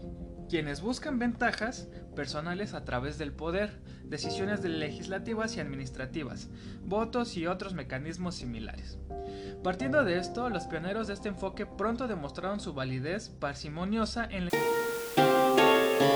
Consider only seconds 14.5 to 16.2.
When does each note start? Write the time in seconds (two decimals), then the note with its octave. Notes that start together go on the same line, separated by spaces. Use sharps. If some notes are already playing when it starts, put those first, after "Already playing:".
14.53 A#4
15.17 C4 G4 F5
15.57 A4 C#5 D#5 F5
16.00 C#3 B5